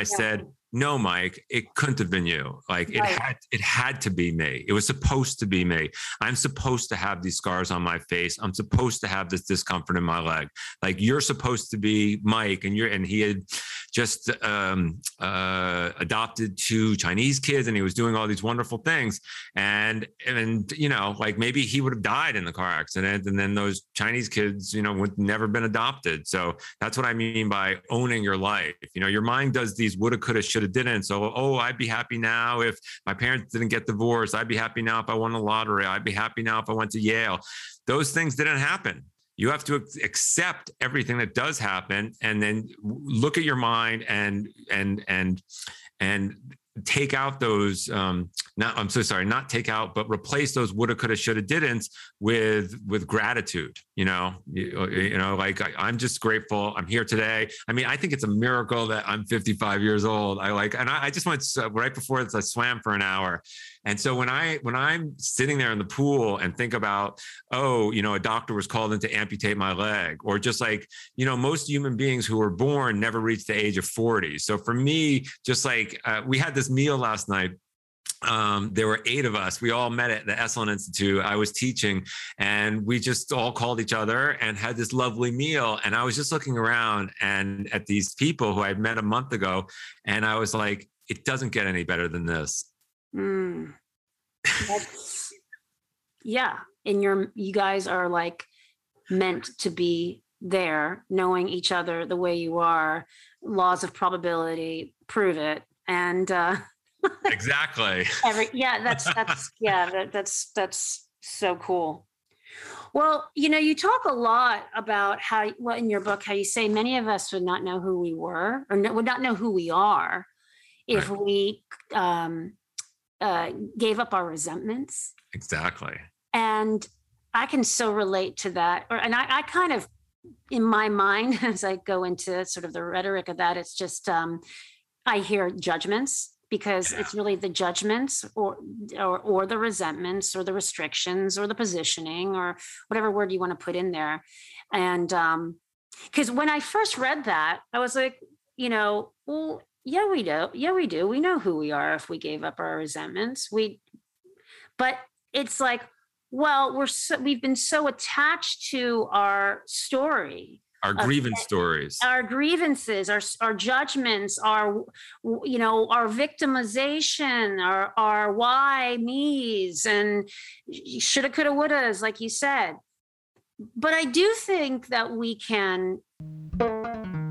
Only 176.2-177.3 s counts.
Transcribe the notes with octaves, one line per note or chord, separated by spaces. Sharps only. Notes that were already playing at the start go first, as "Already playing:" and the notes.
Already playing: D#3
F#3
A#3
A3
A#3
A3
F#3
D#3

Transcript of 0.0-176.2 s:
said, no, Mike, it couldn't have been you. Like right. it had, it had to be me. It was supposed to be me. I'm supposed to have these scars on my face. I'm supposed to have this discomfort in my leg. Like you're supposed to be Mike, and you're, and he had just um, uh, adopted two Chinese kids, and he was doing all these wonderful things. And and you know, like maybe he would have died in the car accident, and then those Chinese kids, you know, would never been adopted. So that's what I mean by owning your life. You know, your mind does these woulda, coulda, shoulda didn't. So, oh, I'd be happy now if my parents didn't get divorced. I'd be happy now if I won the lottery. I'd be happy now if I went to Yale. Those things didn't happen. You have to accept everything that does happen, and then look at your mind and and and and take out those um not i'm so sorry not take out but replace those woulda coulda shoulda didn't with with gratitude you know? You, you know like I, i'm just grateful. I'm here today. I mean i think it's a miracle that i'm 55 years old. I like and i, I just went uh, right before this i swam for an hour and so when I when I'm sitting there in the pool and think about, oh, you know, a doctor was called in to amputate my leg, or just like, you know, most human beings who were born never reach the age of 40. So for me, just like uh, we had this meal last night um, there were eight of us. We all met at the Esalen Institute. I was teaching, and we just all called each other and had this lovely meal. And I was just looking around and at these people who I'd met a month ago, and I was like, it doesn't get any better than this. Mm. Yeah. And you're, you guys are like meant to be there, knowing each other the way you are. Laws of probability prove it. And, uh, exactly. Every, yeah, that's, that's, yeah, that, that's, that's so cool. Well, you know, you talk a lot about how, well, in your book, how you say many of us would not know who we were or no, would not know who we are if right. we um, uh, gave up our resentments. Exactly. And I can so relate to that. Or, and I, I kind of, in my mind, as I go into sort of the rhetoric of that, it's just um, I hear judgments because yeah. it's really the judgments or, or or the resentments or the restrictions or the positioning or whatever word you want to put in there and um because when i first read that i was like you know well yeah we do. Yeah we do. We know who we are if we gave up our resentments. We but it's like well we're so we've been so attached to our story our grievance stories. Our grievances our, our judgments our you know our victimization our our why me's and shoulda coulda wouldas like you said. But i do think that we can